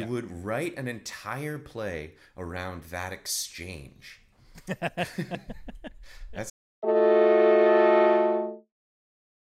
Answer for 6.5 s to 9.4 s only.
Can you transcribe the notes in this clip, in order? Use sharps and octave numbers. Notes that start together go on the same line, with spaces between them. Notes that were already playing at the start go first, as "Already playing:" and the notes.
A3 F4 F#4 A4 D#5